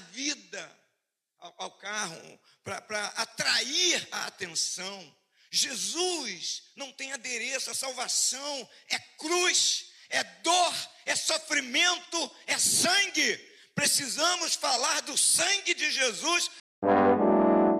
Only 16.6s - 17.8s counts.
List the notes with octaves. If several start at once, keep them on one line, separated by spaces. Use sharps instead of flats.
G2 G#3 B3
F#3 G#3 A#3 D4 E4 F#4